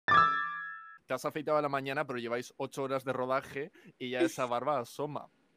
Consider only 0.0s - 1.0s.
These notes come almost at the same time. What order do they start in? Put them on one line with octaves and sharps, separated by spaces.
A6 D6 G#6 E6